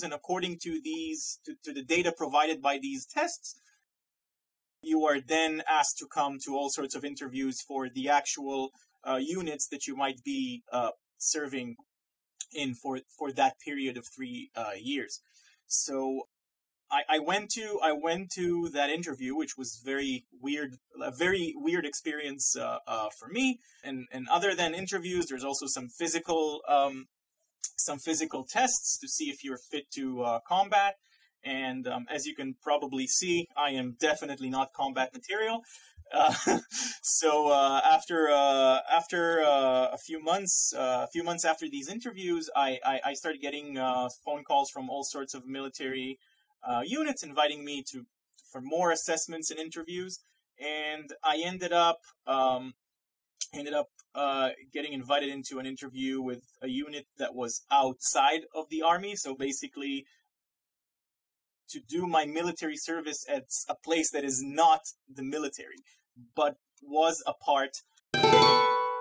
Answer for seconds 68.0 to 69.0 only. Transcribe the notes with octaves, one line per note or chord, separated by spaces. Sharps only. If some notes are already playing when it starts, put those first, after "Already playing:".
G5
A4
B4
C#6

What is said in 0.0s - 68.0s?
And according to these, to, to the data provided by these tests, you are then asked to come to all sorts of interviews for the actual uh, units that you might be uh, serving in for for that period of three uh, years. So I, I went to I went to that interview, which was very weird, a very weird experience uh, uh, for me. And and other than interviews, there's also some physical um, some physical tests to see if you're fit to uh, combat. And um, as you can probably see, I am definitely not combat material. Uh, so uh, after uh, after uh, a few months, uh, a few months after these interviews, I, I, I started getting uh, phone calls from all sorts of military units inviting me to for more assessments and interviews, and I ended up um, ended up getting invited into an interview with a unit that was outside of the army. So basically, to do my military service at a place that is not the military, but was a part